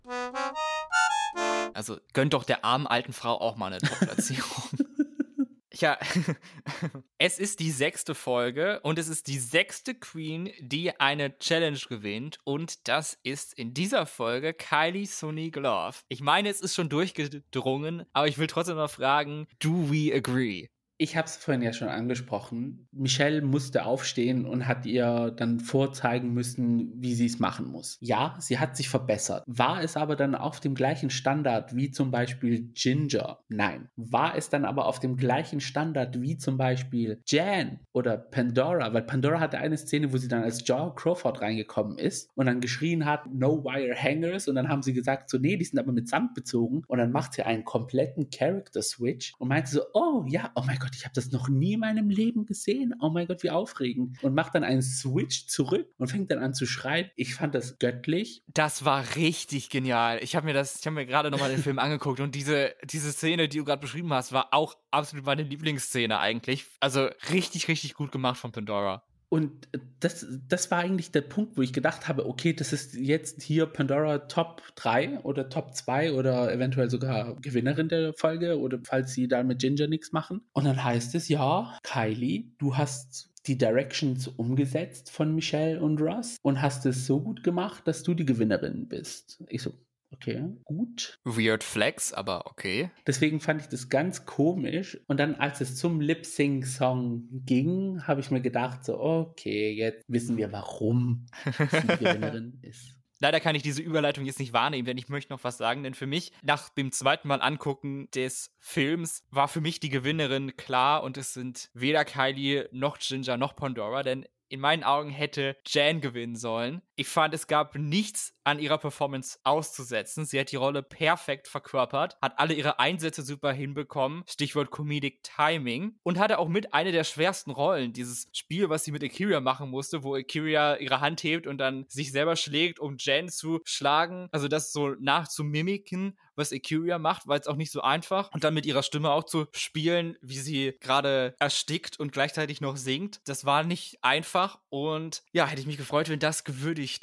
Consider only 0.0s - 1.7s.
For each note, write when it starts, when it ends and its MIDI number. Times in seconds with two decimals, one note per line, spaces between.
0.07 0.26 59
0.34 0.47 60
0.34 0.47 61
0.54 0.82 75
0.54 0.82 82
0.92 1.07 78
0.92 1.07 81
0.92 1.07 89
1.09 1.27 80
1.09 1.27 81
1.35 1.64 57
1.35 1.64 62
1.35 1.64 65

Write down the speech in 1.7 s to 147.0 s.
Also gönnt doch der armen alten Frau auch mal eine Top-Platzierung. Ja, es ist die sechste Folge und es ist die sechste Queen, die eine Challenge gewinnt und das ist in dieser Folge Kylie Sunny Glove. Ich meine, es ist schon durchgedrungen, aber ich will trotzdem noch fragen, do we agree? Ich habe es vorhin ja schon angesprochen. Michelle musste aufstehen und hat ihr dann vorzeigen müssen, wie sie es machen muss. Ja, sie hat sich verbessert. War es aber dann auf dem gleichen Standard wie zum Beispiel Ginger? Nein. War es dann aber auf dem gleichen Standard wie zum Beispiel Jan oder Pandora? Weil Pandora hatte eine Szene, wo sie dann als Joe Crawford reingekommen ist und dann geschrien hat, no wire hangers und dann haben sie gesagt, so nee, die sind aber mit Samt bezogen und dann macht sie einen kompletten Character Switch und meinte so, oh ja, oh mein Gott, Gott, ich habe das noch nie in meinem Leben gesehen. Oh mein Gott, wie aufregend. Und macht dann einen Switch zurück und fängt dann an zu schreien. Ich fand das göttlich. Das war richtig genial. Ich habe mir das, ich habe mir gerade nochmal den Film angeguckt und diese, diese Szene, die du gerade beschrieben hast, war auch absolut meine Lieblingsszene eigentlich. Also richtig, richtig gut gemacht von Pandora. Und das, das war eigentlich der Punkt, wo ich gedacht habe, okay, das ist jetzt hier Pandora Top 3 oder Top 2 oder eventuell sogar Gewinnerin der Folge oder falls sie da mit Ginger nichts machen. Und dann heißt es, ja, Kylie, du hast die Directions umgesetzt von Michelle und Ross und hast es so gut gemacht, dass du die Gewinnerin bist. Ich so, okay, gut. Weird Flex, aber okay. Deswegen fand ich das ganz komisch. Und dann, als es zum Lip-Sync-Song ging, habe ich mir gedacht, so, okay, jetzt wissen wir, warum sie Gewinnerin ist. Leider kann ich diese Überleitung jetzt nicht wahrnehmen, denn ich möchte noch was sagen, denn für mich, nach dem zweiten Mal angucken des Films, war für mich die Gewinnerin klar und es sind weder Kylie noch Ginger noch Pandora, denn in meinen Augen hätte Jan gewinnen sollen. Ich fand, es gab nichts an ihrer Performance auszusetzen. Sie hat die Rolle perfekt verkörpert, hat alle ihre Einsätze super hinbekommen, Stichwort Comedic Timing, und hatte auch mit eine der schwersten Rollen, dieses Spiel, was sie mit Akira machen musste, wo Akira ihre Hand hebt und dann sich selber schlägt, um Jan zu schlagen. Also das so nachzumimiken, was Akira macht, war jetzt auch nicht so einfach. Und dann mit ihrer Stimme auch zu spielen, wie sie gerade erstickt und gleichzeitig noch singt. Das war nicht einfach und ja, hätte ich mich gefreut, wenn das gewürdigt